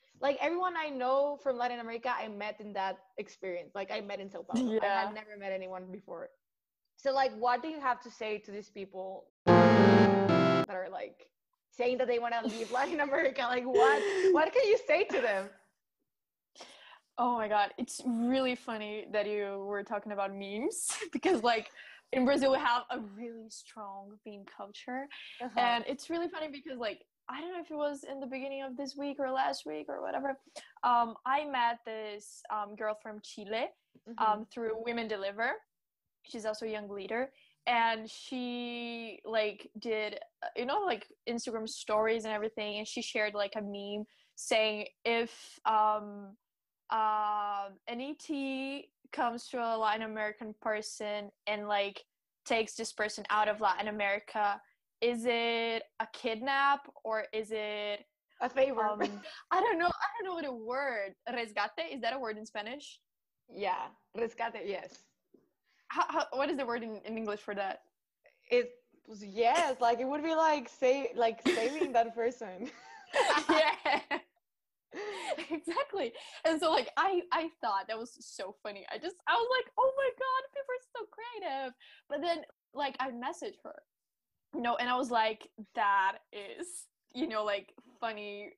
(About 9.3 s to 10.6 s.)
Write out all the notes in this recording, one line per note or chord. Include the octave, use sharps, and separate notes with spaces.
A2 F3 A#3 G#4
G3
C3 F3 E4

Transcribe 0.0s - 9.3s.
like everyone I know from Latin America, I met in that experience. Like I met in Sao Paulo. Yeah. I had never met anyone before. So like what do you have to say to these people